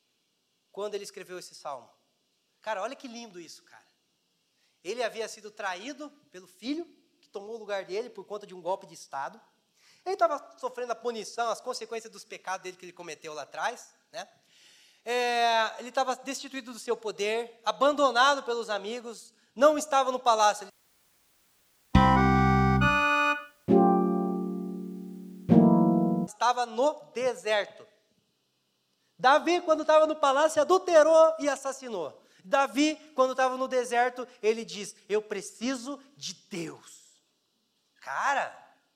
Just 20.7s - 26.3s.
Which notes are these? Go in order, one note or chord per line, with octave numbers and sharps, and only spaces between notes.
C2 C4 B5
G4 F#5
D4 D#6 F#6
F#3 A3 C#4 F4 G4
E3 F#3 A3 A#3 D#4 E4